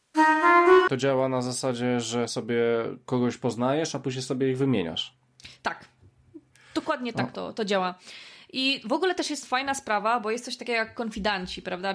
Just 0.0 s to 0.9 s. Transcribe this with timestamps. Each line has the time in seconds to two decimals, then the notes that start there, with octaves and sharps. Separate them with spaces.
0.16 D#4
0.41 F4
0.66 F#4